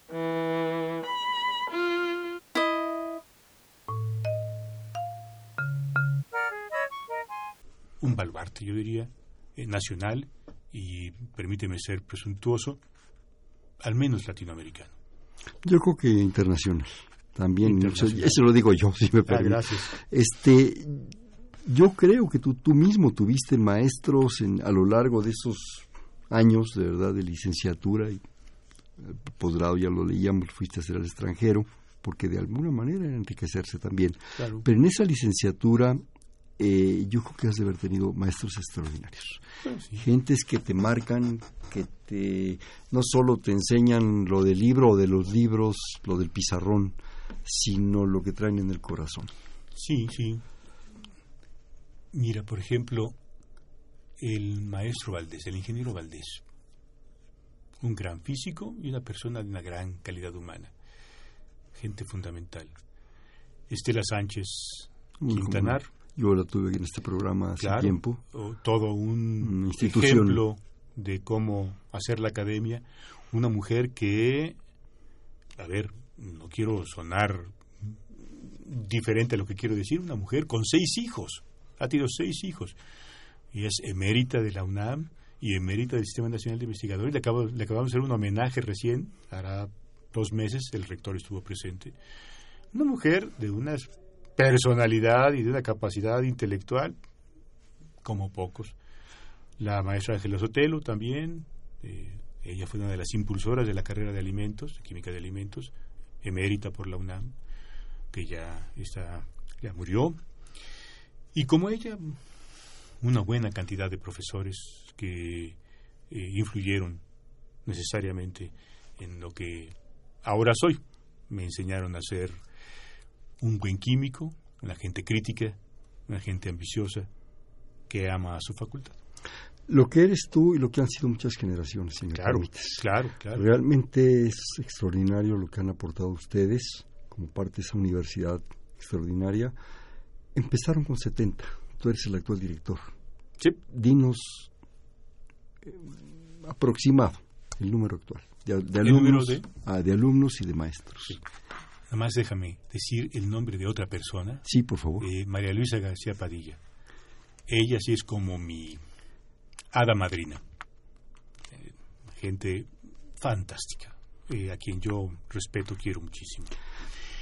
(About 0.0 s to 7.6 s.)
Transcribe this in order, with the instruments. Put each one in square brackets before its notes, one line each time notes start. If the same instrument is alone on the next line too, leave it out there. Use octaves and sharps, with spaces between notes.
[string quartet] E3
B5
F4
[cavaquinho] E4 D#5
[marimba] A2
D#5
F5
C#3
C#3
[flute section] A#4 D5 F#5 F6
G#4
C#5 D#5 B5 E6
C#6
A#4 D#5
G#5 C6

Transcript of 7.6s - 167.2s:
un baluarte yo diría eh, nacional y permíteme ser presuntuoso, al menos latinoamericano. Yo creo que internacional. También, internacional. eso lo digo yo, si me permite. Ah, gracias. Este, yo creo que tú, tú mismo tuviste maestros en, a lo largo de esos años, de verdad, de licenciatura y posgrado, ya lo leíamos, fuiste a hacer al extranjero, porque de alguna manera era enriquecerse también. Claro. Pero en esa licenciatura eh, yo creo que has de haber tenido maestros extraordinarios. Sí. Gentes que te marcan, que te no solo te enseñan lo del libro o de los libros, lo del pizarrón, sino lo que traen en el corazón. Sí, sí. Mira, por ejemplo, el maestro Valdés, el ingeniero Valdés, un gran físico y una persona de una gran calidad humana, gente fundamental. Estela Sánchez Quintanar, yo la tuve en este programa hace claro, tiempo. Todo un ejemplo de cómo hacer la academia. Una mujer que, a ver, no quiero sonar diferente a lo que quiero decir, una mujer con seis hijos, ha tenido seis hijos, y es emérita de la UNAM y emérita del Sistema Nacional de Investigadores. Le, acabo, le acabamos de hacer un homenaje recién, hará dos meses, el rector estuvo presente. Una mujer de unas personalidad y de una capacidad intelectual como pocos. La maestra Ángela Sotelo también, eh, ella fue una de las impulsoras de la carrera de alimentos, química de alimentos, emérita por la UNAM, que ya está, ya murió. Y como ella, una buena cantidad de profesores que eh, influyeron necesariamente en lo que ahora soy. Me enseñaron a ser un buen químico, una gente crítica, una gente ambiciosa que ama a su facultad. Lo que eres tú y lo que han sido muchas generaciones, si claro. Claro, claro. Realmente es extraordinario lo que han aportado ustedes como parte de esa universidad extraordinaria. Empezaron con 70. Tú eres el actual director. Sí. Dinos eh, aproximado el número actual de, de ¿El alumnos, número de? ah, de alumnos y de maestros. Sí. Nada más déjame decir el nombre de otra persona, Sí, por favor. eh, María Luisa García Padilla. Ella sí es como mi hada madrina. Eh, gente fantástica, eh, a quien yo respeto, quiero muchísimo.